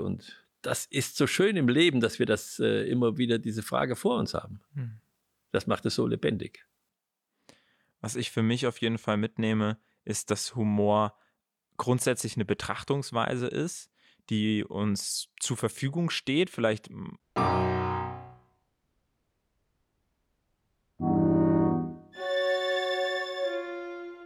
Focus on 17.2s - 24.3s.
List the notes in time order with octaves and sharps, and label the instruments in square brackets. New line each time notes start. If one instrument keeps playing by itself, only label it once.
[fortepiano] B1 F#2 D6
[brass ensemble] E2 G2 D#4 F#4
[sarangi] F#4 [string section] C#5 A6
[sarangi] F4